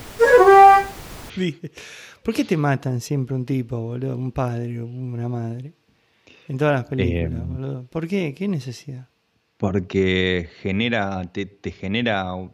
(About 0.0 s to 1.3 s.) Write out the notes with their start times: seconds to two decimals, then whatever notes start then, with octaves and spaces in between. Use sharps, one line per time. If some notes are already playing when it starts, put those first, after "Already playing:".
0.19 A#4
0.26 C#5
0.32 B4
0.38 F#4
0.44 G4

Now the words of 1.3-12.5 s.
¿Por qué te matan siempre un tipo, boludo? Un padre o una madre. En todas las películas, eh, boludo. ¿Por qué? ¿Qué necesidad? Porque genera, te, te genera